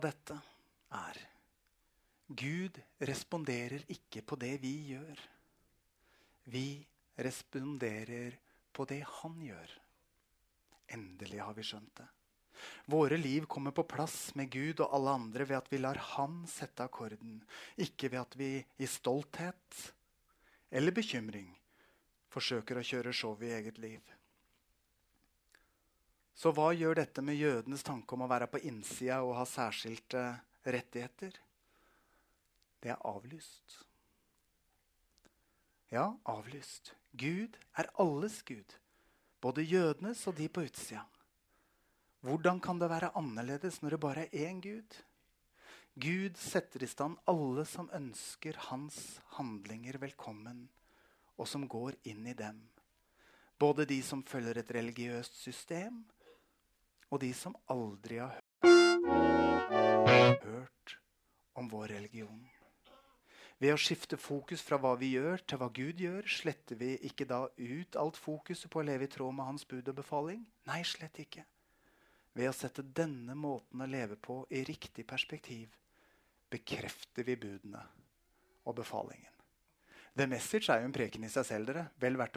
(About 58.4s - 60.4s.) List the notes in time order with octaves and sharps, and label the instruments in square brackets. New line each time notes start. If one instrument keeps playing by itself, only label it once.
[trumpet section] A3 F5 [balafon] F4
[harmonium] E2 C#4 [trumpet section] F#4 A#4
[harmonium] A2 A3 F#4 [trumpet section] G4 D5
[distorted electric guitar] B2 [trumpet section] C#5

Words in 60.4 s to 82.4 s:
hørt om vår religion. Ved å skifte fokus fra hva vi gjør, til hva Gud gjør, sletter vi ikke da ut alt fokuset på å leve i tråd med Hans bud og befaling? Nei, slett ikke. Ved å sette denne måten å leve på i riktig perspektiv bekrefter vi budene og befalingen. The Message er jo en preken i seg selv. dere. Vel verdt